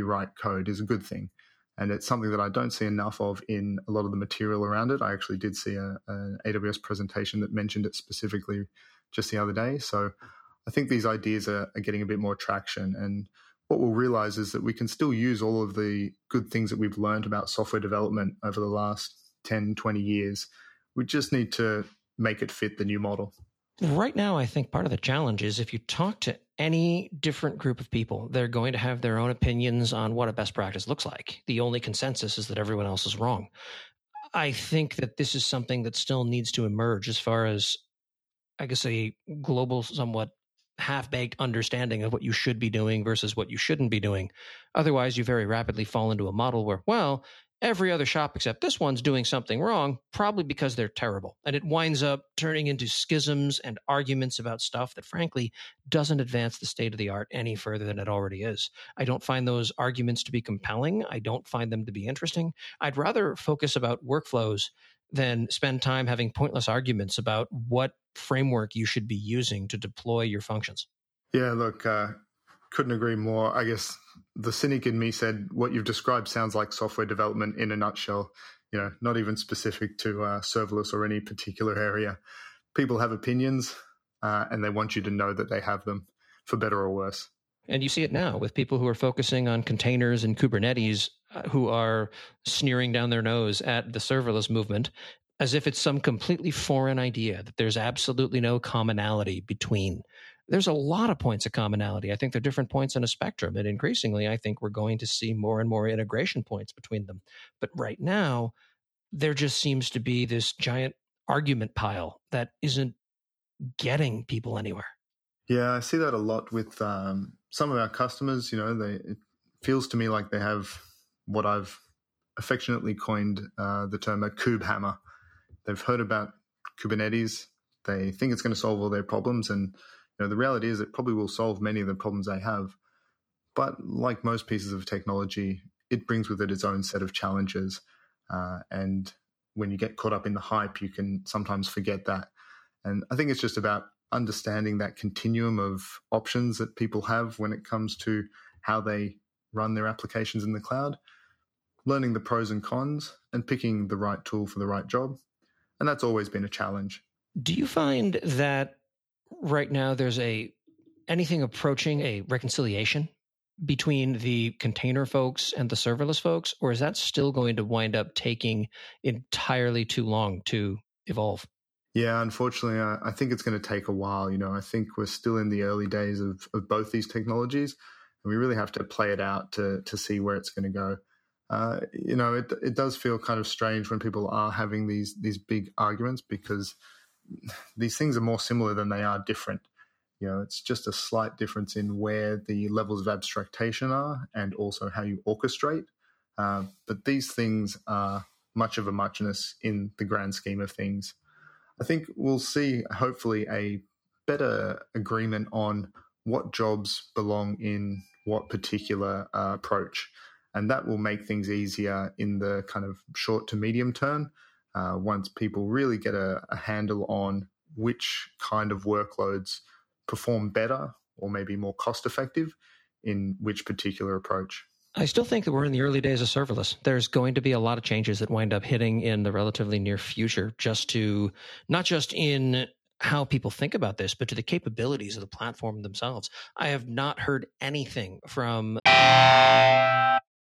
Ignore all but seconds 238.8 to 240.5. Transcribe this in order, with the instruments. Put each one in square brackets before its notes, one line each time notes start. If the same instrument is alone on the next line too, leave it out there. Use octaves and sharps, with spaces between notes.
[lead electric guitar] E5 G5